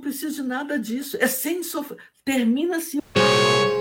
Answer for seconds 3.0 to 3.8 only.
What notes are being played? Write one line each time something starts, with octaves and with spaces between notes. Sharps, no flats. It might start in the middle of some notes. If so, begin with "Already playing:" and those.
C2 A#2 G3 F#4 G#4 C5 C#5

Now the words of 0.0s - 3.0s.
preciso de nada disso. É sem sofrer. Termina-se